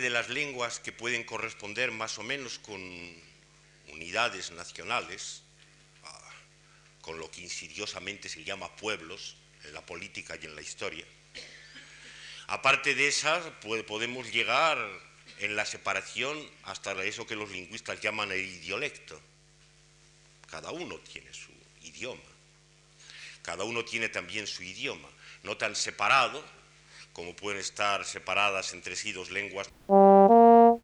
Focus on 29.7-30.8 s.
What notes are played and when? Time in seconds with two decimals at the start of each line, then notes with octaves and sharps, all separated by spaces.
29.91 G3
30.29 A#3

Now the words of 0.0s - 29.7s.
de las lenguas que pueden corresponder más o menos con unidades nacionales, ah, con lo que insidiosamente se llama pueblos en la política y en la historia, aparte de esas podemos llegar en la separación hasta eso que los lingüistas llaman el idiolecto. Cada uno tiene su idioma, cada uno tiene también su idioma no tan separado como pueden estar separadas entre sí dos lenguas